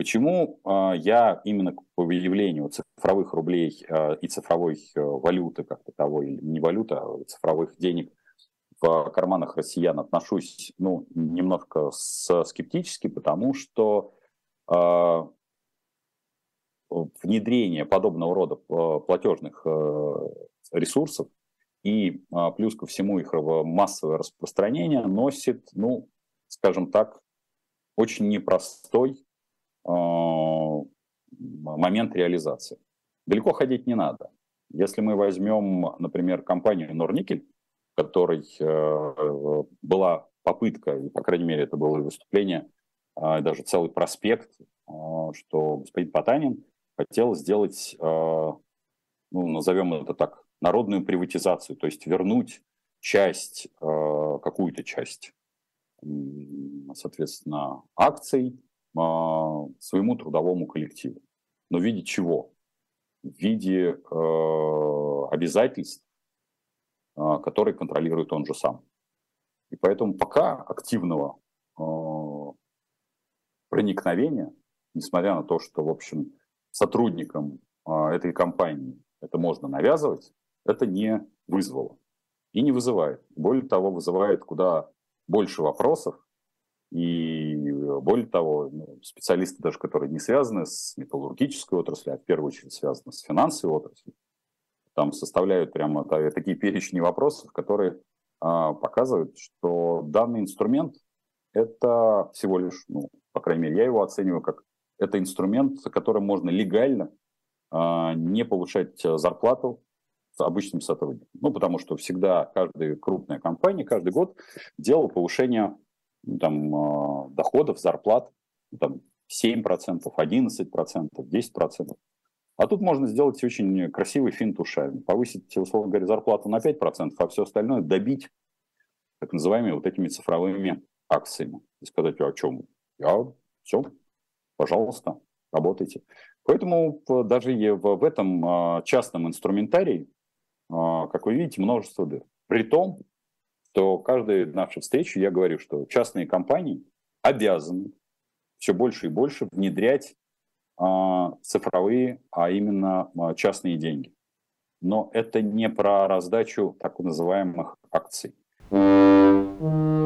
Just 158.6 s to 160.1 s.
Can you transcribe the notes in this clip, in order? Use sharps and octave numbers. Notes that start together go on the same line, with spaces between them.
G2
D#3